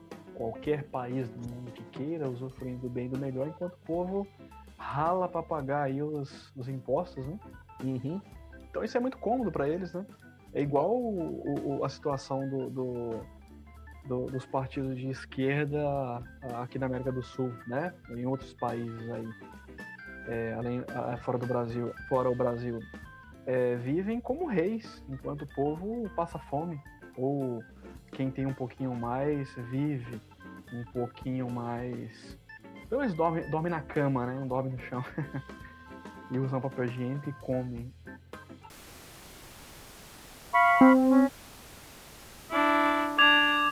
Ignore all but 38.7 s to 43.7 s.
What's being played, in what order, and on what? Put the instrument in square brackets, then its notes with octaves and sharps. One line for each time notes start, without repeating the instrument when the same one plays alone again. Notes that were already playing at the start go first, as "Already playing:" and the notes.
[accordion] F5 B5 C#6
[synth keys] C4
[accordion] C#4
[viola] D4 E4
[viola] D4 [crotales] D6 G#6 F7